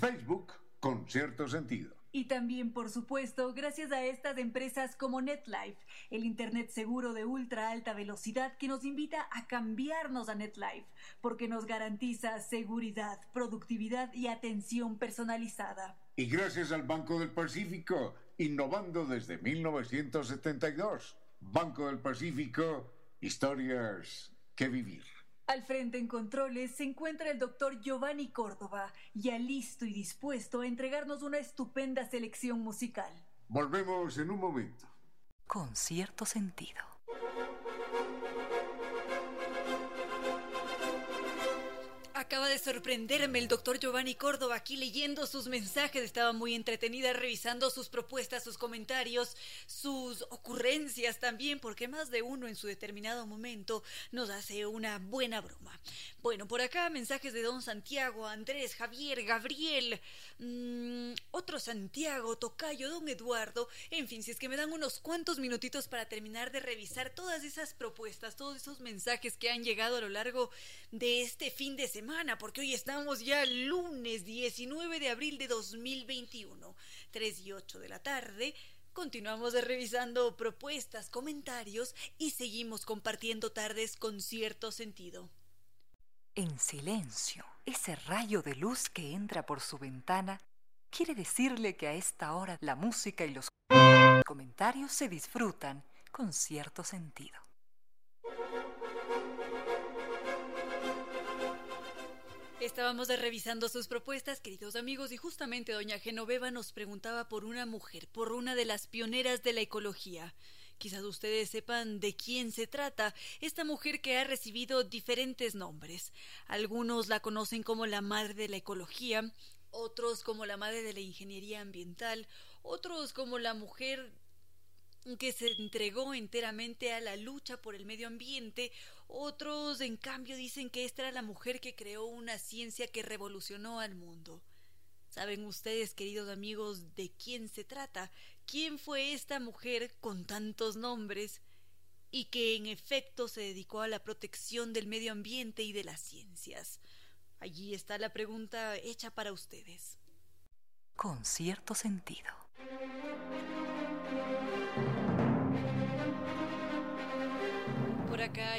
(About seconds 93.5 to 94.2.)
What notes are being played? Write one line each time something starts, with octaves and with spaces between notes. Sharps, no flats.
C3 C5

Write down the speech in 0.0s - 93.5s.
Facebook, con cierto sentido. Y también, por supuesto, gracias a estas empresas como NetLife, el Internet seguro de ultra alta velocidad que nos invita a cambiarnos a NetLife, porque nos garantiza seguridad, productividad y atención personalizada. Y gracias al Banco del Pacífico, innovando desde 1972. Banco del Pacífico, historias que vivir. Al frente en controles se encuentra el doctor Giovanni Córdoba, ya listo y dispuesto a entregarnos una estupenda selección musical. Volvemos en un momento. Con cierto sentido. Acaba de sorprenderme el doctor Giovanni Córdoba aquí leyendo sus mensajes. Estaba muy entretenida revisando sus propuestas, sus comentarios, sus ocurrencias también, porque más de uno en su determinado momento nos hace una buena broma. Bueno, por acá mensajes de don Santiago, Andrés, Javier, Gabriel, mmm, otro Santiago, Tocayo, don Eduardo. En fin, si es que me dan unos cuantos minutitos para terminar de revisar todas esas propuestas, todos esos mensajes que han llegado a lo largo de este fin de semana porque hoy estamos ya lunes 19 de abril de 2021, 3 y 8 de la tarde. Continuamos revisando propuestas, comentarios y seguimos compartiendo tardes con cierto sentido. En silencio, ese rayo de luz que entra por su ventana quiere decirle que a esta hora la música y los